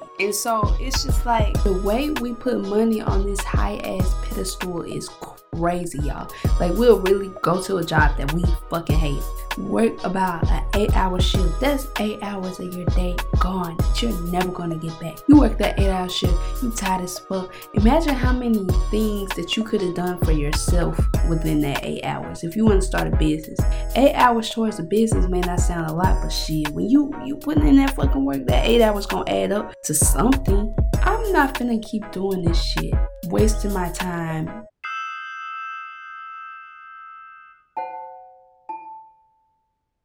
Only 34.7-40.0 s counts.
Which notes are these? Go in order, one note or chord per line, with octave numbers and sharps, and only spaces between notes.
D#6 E6 F#6 G6 C7 E7
C5 F#5 A5
A5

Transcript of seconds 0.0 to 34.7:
And so it's just like the way we put money on this high ass pedestal is crazy, y'all. Like we'll really go to a job that we fucking hate. Work about an eight hour shift. That's eight hours of your day gone that you're never gonna get back. You work that eight hour shift, you tired as fuck. Imagine how many things that you could have done for yourself within that eight hours. If you want to start a business, eight hours towards a business may not sound a lot, but shit, when you you putting in that fucking work, that eight hours gonna add up to something. I'm not finna keep doing this shit, wasting my time,